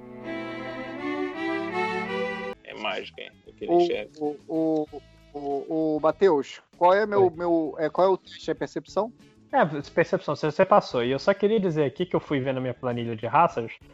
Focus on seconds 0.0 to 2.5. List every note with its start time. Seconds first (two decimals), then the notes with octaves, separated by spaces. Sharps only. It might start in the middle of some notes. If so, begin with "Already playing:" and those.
Already playing: B2 A3
0.24 C4 E4
0.97 D4 F#4
1.34 A2 F#3 A3 E4 G4
1.71 F#4 A4
2.07 G4 B4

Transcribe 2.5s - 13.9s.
É mágica, hein? O que ele O, enxerga. o, o, o, o Matheus, qual é meu, Oi. meu é, qual é o teste? É percepção? É, percepção, você você passou. E eu só queria dizer aqui que eu fui ver na minha planilha de raças,